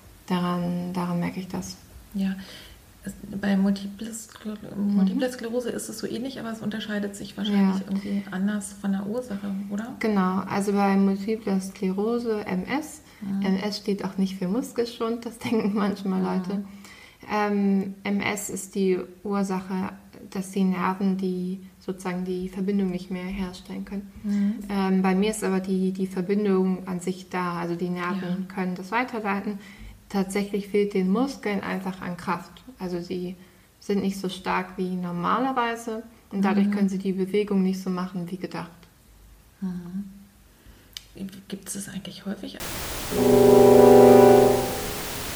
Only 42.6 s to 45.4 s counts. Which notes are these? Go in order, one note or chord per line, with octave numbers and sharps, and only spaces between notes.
F2 B2 G3 B3 G#4